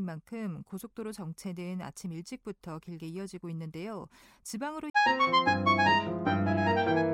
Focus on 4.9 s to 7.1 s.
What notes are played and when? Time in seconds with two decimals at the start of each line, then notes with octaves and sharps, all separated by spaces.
4.95 G#5
5.06 C4 A#5
5.20 C#6
5.27 F3
5.33 C6
5.47 G2 G#5
5.66 E4 C#6
5.78 G#5
5.86 G#3 A#5
6.06 F3
6.26 G2 G5
6.46 E4 G#5
6.57 G#5
6.66 A#3 A#5
6.76 G5
6.86 E3 G5
6.96 G#5